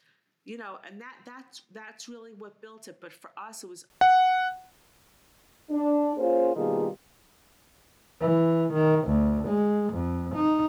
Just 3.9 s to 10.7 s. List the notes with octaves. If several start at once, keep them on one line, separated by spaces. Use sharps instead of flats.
F#5
D4
A#3 C#4 F4 G#4 C5
B2 D#3 G3 A#3 F4 G#4
E3
D#3
D2
G#3
F2
D#4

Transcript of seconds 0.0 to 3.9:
you know and that that's that's really what built it but for us it was